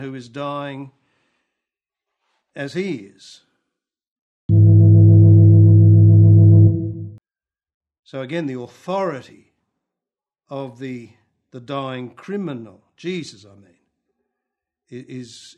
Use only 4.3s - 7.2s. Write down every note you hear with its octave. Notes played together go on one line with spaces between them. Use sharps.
G#2 E3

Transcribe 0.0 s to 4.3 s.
who is dying as he is.